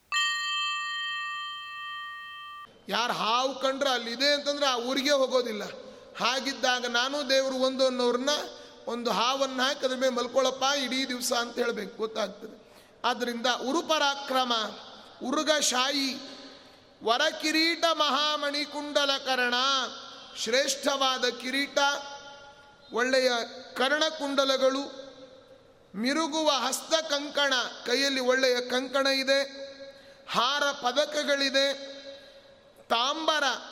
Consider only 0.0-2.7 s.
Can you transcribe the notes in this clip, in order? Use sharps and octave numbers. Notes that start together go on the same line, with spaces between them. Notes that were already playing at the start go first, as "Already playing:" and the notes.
D6 A#6 G7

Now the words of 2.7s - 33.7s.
ಯಾರು ಹಾವು ಕಂಡ್ರೆ ಅಲ್ಲಿದೆ ಅಂತಂದ್ರೆ ಆ ಊರಿಗೆ ಹೋಗೋದಿಲ್ಲ. ಹಾಗಿದ್ದಾಗ ನಾನು ದೇವರು ಒಂದು ಅನ್ನೋರನ್ನ ಒಂದು ಹಾವನ್ನು ಹಾಕಿ ಅದ್ರ ಮೇಲೆ ಮಲ್ಕೊಳ್ಳಪ್ಪ ಇಡೀ ದಿವಸ ಅಂತ ಹೇಳಬೇಕು, ಗೊತ್ತಾಗ್ತದೆ. ಆದ್ದರಿಂದ ಉರುಪರಾಕ್ರಮ, ಉರುಗಶಾಯಿ, ವರಕಿರೀಟ ಕಿರೀಟ ಮಹಾಮಣಿ ಕುಂಡಲಕರಣ ಶ್ರೇಷ್ಠವಾದ ಕಿರೀಟ, ಒಳ್ಳೆಯ ಕರ್ಣಕುಂಡಲಗಳು ಮಿರುಗುವ ಹಸ್ತ ಕಂಕಣ, ಕೈಯಲ್ಲಿ ಒಳ್ಳೆಯ ಕಂಕಣ ಇದೆ. ಹಾರ ಪದಕಗಳಿದೆ. ತಾಂಬರ,